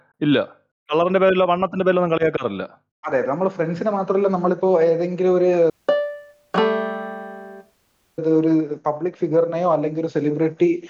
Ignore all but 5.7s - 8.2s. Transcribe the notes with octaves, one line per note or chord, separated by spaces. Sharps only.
D5
F#3 G3 A3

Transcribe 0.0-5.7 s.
ഇല്ല. കളറിന്റെ പേരിലോ വണ്ണത്തിന്റെ പേരിലോ ഒന്നും കളിയാക്കാറില്ല. അതെ നമ്മൾ ഫ്രണ്ട്സിനെ മാത്രമല്ല നമ്മളിപ്പോ ഏതെങ്കിലും ഒരു